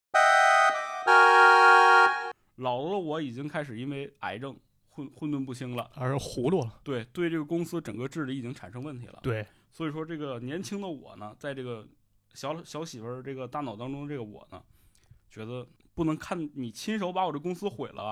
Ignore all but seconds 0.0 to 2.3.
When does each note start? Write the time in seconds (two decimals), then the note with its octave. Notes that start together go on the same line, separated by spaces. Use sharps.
0.15 D#5 E5 F#5 G5 D#6
0.74 D6
1.07 F#4 A#4 G5 G#5 F6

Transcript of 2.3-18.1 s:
老了我已经开始因为癌症混混沌不清了，而糊涂了。对对，这个公司整个治理已经产生问题了。对，所以说这个年轻的我呢，在这个小小媳妇儿这个大脑当中，这个我呢，觉得不能看你亲手把我这公司毁了啊。